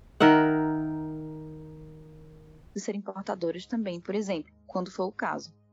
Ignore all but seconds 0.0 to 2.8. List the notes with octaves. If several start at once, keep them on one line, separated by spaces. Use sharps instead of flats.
D#3 A#4 E5 F#5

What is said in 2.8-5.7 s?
de serem portadoras também, por exemplo, quando for o caso.